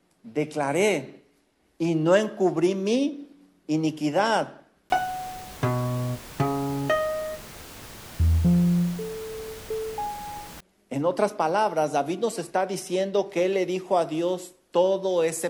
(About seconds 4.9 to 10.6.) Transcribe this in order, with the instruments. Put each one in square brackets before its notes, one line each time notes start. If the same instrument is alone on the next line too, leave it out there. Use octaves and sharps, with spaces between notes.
[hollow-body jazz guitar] F#5
B2
C#3
D#5
[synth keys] E2
F3
A4
A4
G#5